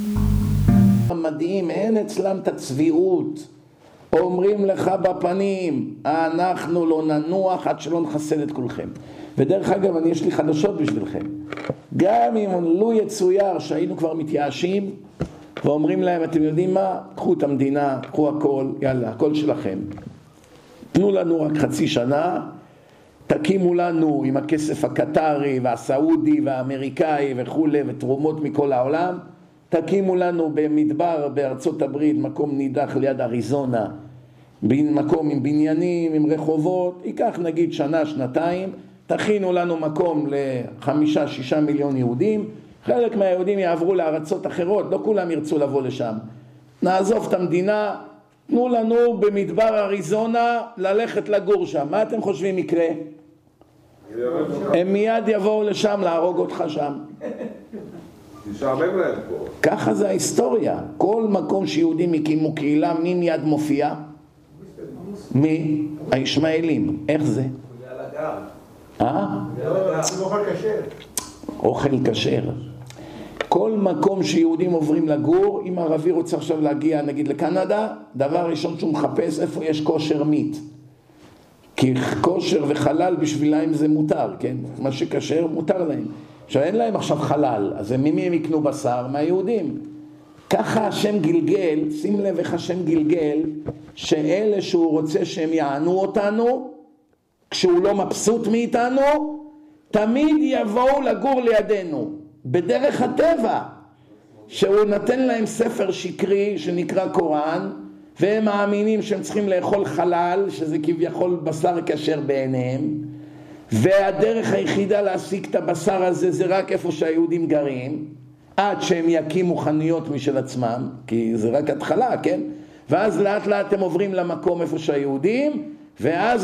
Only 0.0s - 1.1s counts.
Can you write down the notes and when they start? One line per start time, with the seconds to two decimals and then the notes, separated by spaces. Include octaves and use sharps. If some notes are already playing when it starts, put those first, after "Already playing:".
Already playing: G#3
0.16 G1
0.41 G1
0.68 A#2 G3 A#3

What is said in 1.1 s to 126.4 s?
המדהים, אין אצלם את הצביעות. אומרים לך בפנים, אנחנו לא ננוח עד שלא נחסל את כולכם. ודרך אגב, אני יש לי חדשות בשבילכם. גם אם לו יצויר שהיינו כבר מתייאשים ואומרים להם, אתם יודעים מה? קחו את המדינה, קחו הכל, יאללה, הכל שלכם. תנו לנו רק חצי שנה, תקימו לנו עם הכסף הקטרי והסעודי והאמריקאי וכולי ותרומות מכל העולם, תקימו לנו במדבר בארצות הברית מקום נידח ליד אריזונה, מקום עם בניינים, עם רחובות, ייקח נגיד שנה, שנתיים, תכינו לנו מקום לחמישה, שישה מיליון יהודים, חלק מהיהודים יעברו לארצות אחרות, לא כולם ירצו לבוא לשם. נעזוב את המדינה, תנו לנו במדבר אריזונה ללכת לגור שם. מה אתם חושבים יקרה? הם מיד יבואו לשם להרוג אותך שם. תשעמם להם פה. ככה זה ההיסטוריה. כל מקום שיהודים הקימו קהילה, מי מיד מופיע? מי? הישמעאלים. איך זה? אה? אוכל. אוכל כשר. כל מקום שיהודים עוברים לגור, אם ערבי רוצה עכשיו להגיע נגיד לקנדה, דבר ראשון שהוא מחפש איפה יש כושר מיט. כי כושר וחלל בשבילם זה מותר, כן? מה שכשר מותר להם. עכשיו אין להם עכשיו חלל, אז ממי הם יקנו בשר? מהיהודים. ככה השם גלגל, שים לב איך השם גלגל, שאלה שהוא רוצה שהם יענו אותנו, כשהוא לא מבסוט מאיתנו, תמיד יבואו לגור לידינו, בדרך הטבע, שהוא נותן להם ספר שקרי שנקרא קוראן, והם מאמינים שהם צריכים לאכול חלל, שזה כביכול בשר כשר בעיניהם, והדרך היחידה להשיג את הבשר הזה זה רק איפה שהיהודים גרים, עד שהם יקימו חנויות משל עצמם, כי זה רק התחלה, כן? ואז לאט לאט הם עוברים למקום איפה שהיהודים, ואז